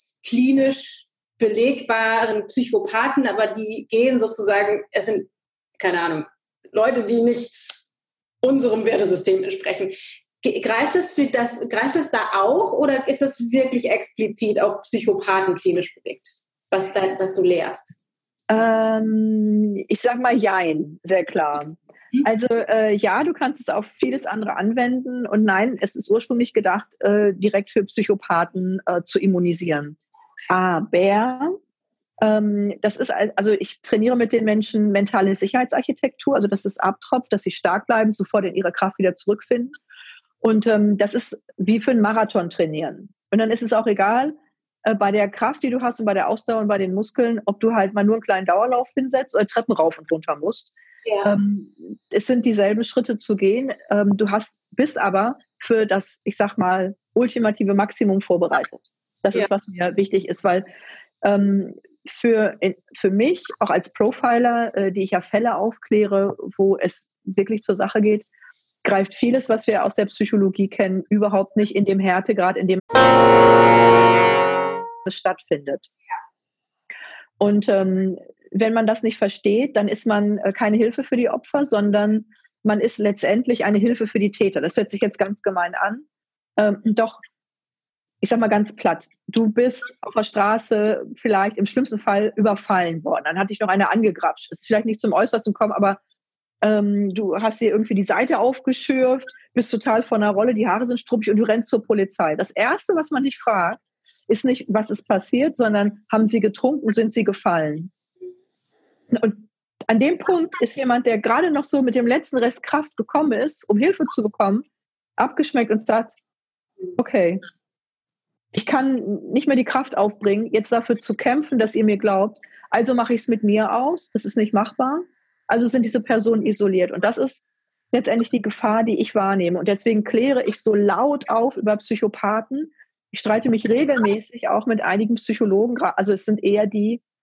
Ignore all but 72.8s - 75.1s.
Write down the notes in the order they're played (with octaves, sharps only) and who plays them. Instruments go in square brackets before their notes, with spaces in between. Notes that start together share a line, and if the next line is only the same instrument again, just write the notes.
[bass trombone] A#2 [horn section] C#3 F#3 [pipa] C4 [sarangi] A#4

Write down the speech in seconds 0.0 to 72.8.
klinisch belegbaren Psychopathen, aber die gehen sozusagen, es sind, keine Ahnung, Leute, die nicht unserem Wertesystem entsprechen. Greift das, für das, greift das da auch oder ist das wirklich explizit auf Psychopathen klinisch belegt, was, da, was du lehrst? Ähm, ich sag mal Jein, sehr klar. Mhm. Also äh, ja, du kannst es auf vieles andere anwenden und nein, es ist ursprünglich gedacht, äh, direkt für Psychopathen äh, zu immunisieren. Aber ähm, das ist also ich trainiere mit den Menschen mentale Sicherheitsarchitektur, also dass es abtropft, dass sie stark bleiben, sofort in ihre Kraft wieder zurückfinden. Und ähm, das ist wie für einen Marathon trainieren. Und dann ist es auch egal, äh, bei der Kraft, die du hast und bei der Ausdauer und bei den Muskeln, ob du halt mal nur einen kleinen Dauerlauf hinsetzt oder Treppen rauf und runter musst. Ja. Ähm, es sind dieselben Schritte zu gehen. Ähm, du hast, bist aber für das, ich sag mal, ultimative Maximum vorbereitet. Das ja. ist, was mir wichtig ist, weil ähm, für, für mich, auch als Profiler, äh, die ich ja Fälle aufkläre, wo es wirklich zur Sache geht, greift vieles, was wir aus der Psychologie kennen, überhaupt nicht in dem Härtegrad, in dem